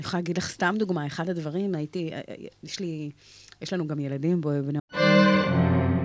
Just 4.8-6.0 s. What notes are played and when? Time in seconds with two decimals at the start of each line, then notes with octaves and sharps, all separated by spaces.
4.94 D#3 G3 C5 D5 F#6
5.46 F#2 C3 F3